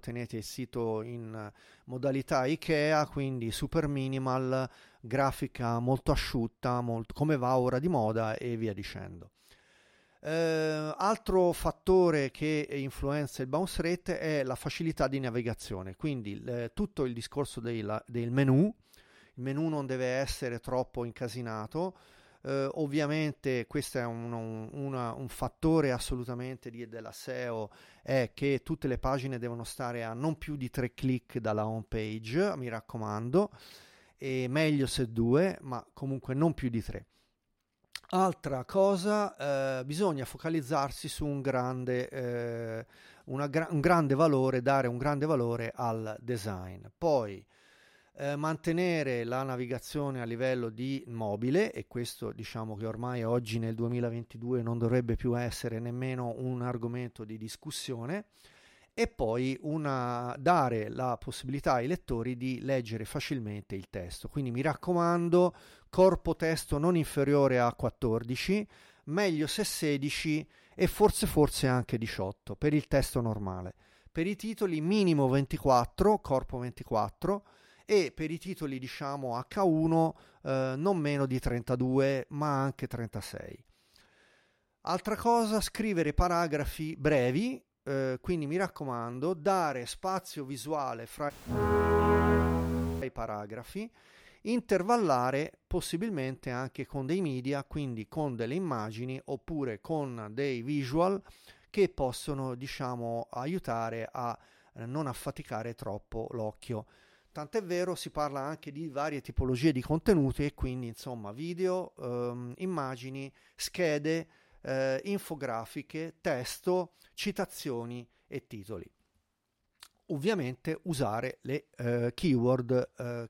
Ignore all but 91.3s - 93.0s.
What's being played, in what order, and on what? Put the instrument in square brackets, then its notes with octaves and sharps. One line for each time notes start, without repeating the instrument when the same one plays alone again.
[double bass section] E2 [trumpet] G#3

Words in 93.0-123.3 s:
i paragrafi, intervallare possibilmente anche con dei media, quindi con delle immagini oppure con dei visual che possono, diciamo, aiutare a eh, non affaticare troppo l'occhio. Tant'è vero, si parla anche di varie tipologie di contenuti e quindi, insomma, video, ehm, immagini, schede, eh, infografiche, testo, citazioni e titoli ovviamente usare le uh, keyword uh,